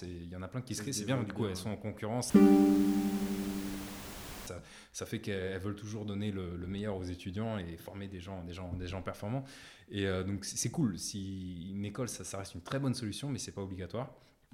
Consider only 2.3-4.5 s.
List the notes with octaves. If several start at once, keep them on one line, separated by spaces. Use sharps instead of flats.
G3 G#3 D4 G4